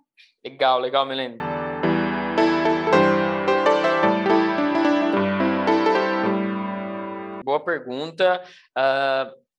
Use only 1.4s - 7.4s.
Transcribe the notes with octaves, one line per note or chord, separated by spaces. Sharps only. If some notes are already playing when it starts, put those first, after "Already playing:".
Already playing: E2 D3 G3 A4 D5
E2 E3 G3
E4 A4
E4 A4
A4
G2 E3 G3 G4 C5
G4 C5
A4 D5
C5 E5
A2 G3 A4 D5
G4
E4 A4
D4
E4
D4
E4
G2 G3 D4
C4 E4
E4 A4
A4
G4 C5
A2 G3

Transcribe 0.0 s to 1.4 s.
Legal, legal, Melene.